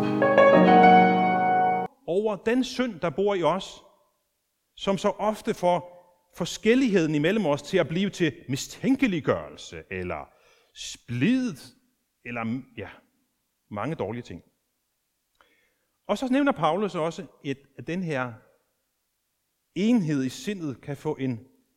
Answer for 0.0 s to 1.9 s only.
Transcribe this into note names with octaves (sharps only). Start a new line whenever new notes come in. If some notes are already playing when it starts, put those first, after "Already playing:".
Already playing: C3 D#3 G#3
C#5
C#5
D#3 F#3 A#3 D#5
F#5
F#5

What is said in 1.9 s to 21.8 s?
over den synd, der bor i os, som så ofte får forskelligheden imellem os til at blive til mistænkeliggørelse, eller splid, eller ja, mange dårlige ting. Og så nævner Paulus også, et, at den her enhed i sindet kan få en,